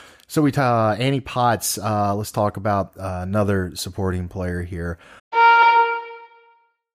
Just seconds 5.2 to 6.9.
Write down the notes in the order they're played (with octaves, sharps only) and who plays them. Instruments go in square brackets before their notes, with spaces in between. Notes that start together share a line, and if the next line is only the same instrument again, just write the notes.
[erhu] A#4